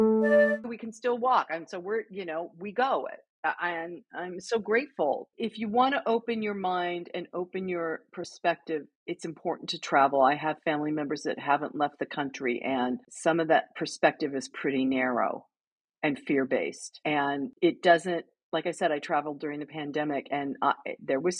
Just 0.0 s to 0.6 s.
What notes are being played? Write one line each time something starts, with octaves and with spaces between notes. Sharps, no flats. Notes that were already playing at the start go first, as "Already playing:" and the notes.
Already playing: A3
D5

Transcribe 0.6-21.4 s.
We can still walk. And so we're, you know, we go. And I'm so grateful. If you want to open your mind and open your perspective, it's important to travel. I have family members that haven't left the country, and some of that perspective is pretty narrow and fear based. And it doesn't, like I said, I traveled during the pandemic and I, there was